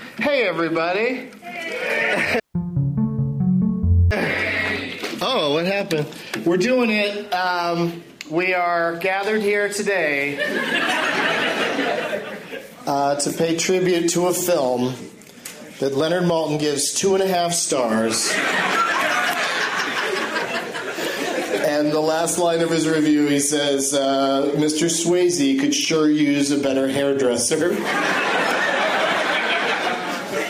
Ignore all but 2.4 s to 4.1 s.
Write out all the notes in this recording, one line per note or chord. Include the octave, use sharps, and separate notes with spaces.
F3
C#3
A3
C#3
F#3
A3
F2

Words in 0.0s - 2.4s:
Hey, everybody.